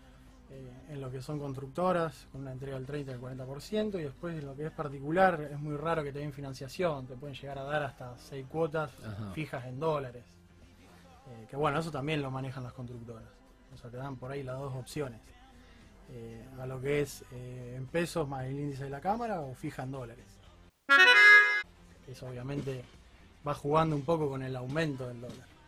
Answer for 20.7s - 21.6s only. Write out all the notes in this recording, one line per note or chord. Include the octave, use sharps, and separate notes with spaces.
C#4
F#4
B4
G#4